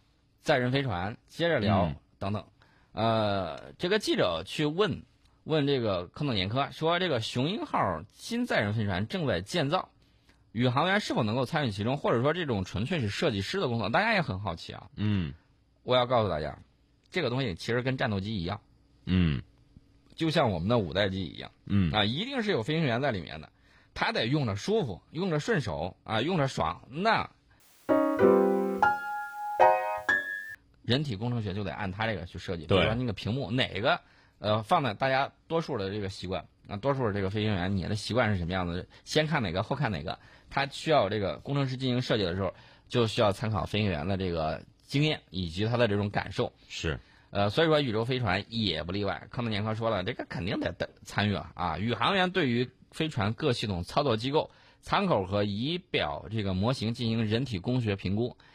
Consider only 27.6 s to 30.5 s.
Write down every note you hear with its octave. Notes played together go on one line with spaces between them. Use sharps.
C#4 D#4
G3 C4 F4 G4 B4
G#5 F6
C5 D#5 F#5 G#5 A#5
G#6 A6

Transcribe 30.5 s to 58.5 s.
人体工程学就得按他这个去设计，比对如说那个屏幕哪个呃放在大家多数的这个习惯啊，多数的这个飞行员你的习惯是什么样子？先看哪个后看哪个？他需要这个工程师进行设计的时候，就需要参考飞行员的这个经验以及他的这种感受。是呃，所以说宇宙飞船也不例外。康德年科说了，这个肯定得得参与了啊！宇航员对于飞船各系统操作机构、舱口和仪表这个模型进行人体工学评估，